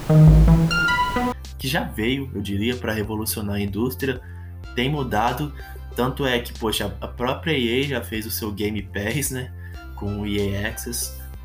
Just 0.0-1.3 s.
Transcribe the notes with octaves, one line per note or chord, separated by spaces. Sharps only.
D#3
A1
E3
F6
B5
B3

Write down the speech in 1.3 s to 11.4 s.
que já veio, eu diria, para revolucionar a indústria. Tem mudado, tanto é que, poxa, a própria EA já fez o seu Game Pass, né, com o EA Access.